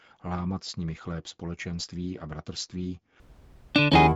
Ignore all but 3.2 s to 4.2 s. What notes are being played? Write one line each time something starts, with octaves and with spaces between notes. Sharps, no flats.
D3 D4
D#2 C#4 D#4 E4 G#4 F#5